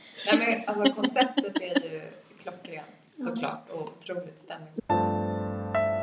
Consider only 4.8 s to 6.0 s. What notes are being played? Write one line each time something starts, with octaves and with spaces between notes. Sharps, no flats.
G2 F3 A3 C4 A5
E5